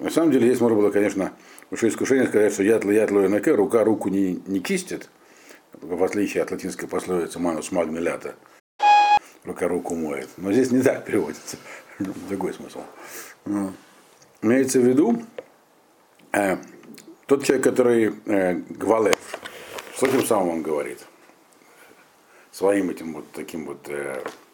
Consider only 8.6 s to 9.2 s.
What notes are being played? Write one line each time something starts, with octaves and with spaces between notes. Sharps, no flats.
G#5